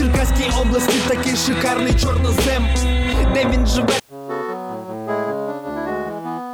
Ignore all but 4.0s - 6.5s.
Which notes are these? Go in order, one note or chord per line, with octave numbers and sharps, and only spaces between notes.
C#3
B3 F#4 A4
F#3
A2
A2
G#3 E4 G#4
C#3
D4
D2
E4
G#3 F#4
E3
B3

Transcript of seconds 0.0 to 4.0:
Черкаській області такий шикарний чорнозем. Де він живе